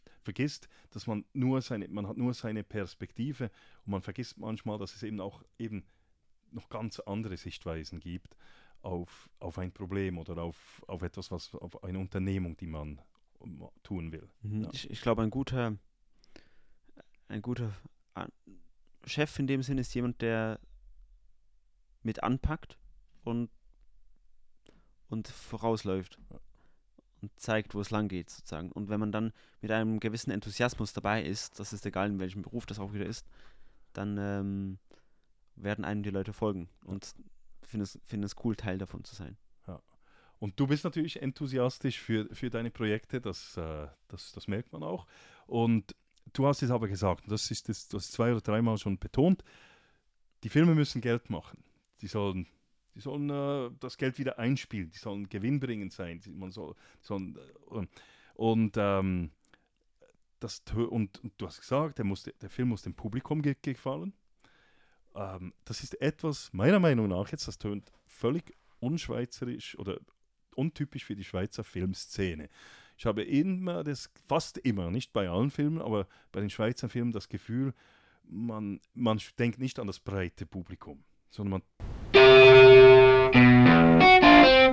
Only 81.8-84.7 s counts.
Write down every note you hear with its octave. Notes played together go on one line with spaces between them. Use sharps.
G4 E5
B2
E2
F#4
D4 F4
C4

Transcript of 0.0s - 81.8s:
vergisst, dass man nur seine, man hat nur seine Perspektive und man vergisst manchmal, dass es eben auch eben noch ganz andere Sichtweisen gibt auf, auf ein Problem oder auf, auf etwas, was auf eine Unternehmung, die man tun will. Mhm. Ja. Ich, ich glaube, ein guter, ein guter Chef in dem Sinn ist jemand, der mit anpackt und, und vorausläuft Ja. und zeigt, wo es lang geht, sozusagen. Und wenn man dann mit einem gewissen Enthusiasmus dabei ist, das ist egal, in welchem Beruf das auch wieder ist, dann ähm, werden einem die Leute folgen und finden es, finden es cool, Teil davon zu sein. Und du bist natürlich enthusiastisch für, für deine Projekte, das, äh, das, das merkt man auch. Und du hast es aber gesagt, das ist das, das zwei oder dreimal schon betont, die Filme müssen Geld machen. Die sollen, die sollen äh, das Geld wieder einspielen, die sollen gewinnbringend sein. Man soll, sollen, äh, und, ähm, das, und, und du hast gesagt, der, muss, der Film muss dem Publikum ge gefallen. Ähm, das ist etwas, meiner Meinung nach, jetzt, das tönt völlig unschweizerisch oder untypisch für die Schweizer Filmszene. Ich habe immer das, fast immer, nicht bei allen Filmen, aber bei den Schweizer Filmen das Gefühl, man, man denkt nicht an das breite Publikum, sondern man